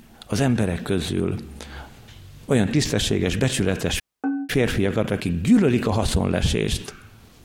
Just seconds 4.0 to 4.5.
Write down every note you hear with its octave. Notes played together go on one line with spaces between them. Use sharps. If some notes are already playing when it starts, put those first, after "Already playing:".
C#4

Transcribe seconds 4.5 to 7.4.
férfiakat, akik gyűlölik a haszonlesést.